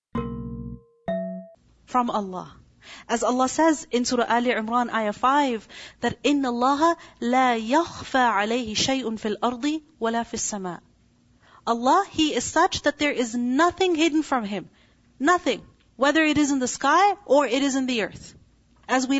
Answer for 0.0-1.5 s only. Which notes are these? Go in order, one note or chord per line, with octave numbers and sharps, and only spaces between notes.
B1 C#3 A#3 A#4 C6
F#3 E5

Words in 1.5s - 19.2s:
from Allah. As Allah says in Surah Ali Imran, Ayah 5, that in Allah la yakhfa alayhi shay'un fil ardi wala fis sama. Allah, He is such that there is nothing hidden from Him. Nothing. Whether it is in the sky or it is in the earth. As we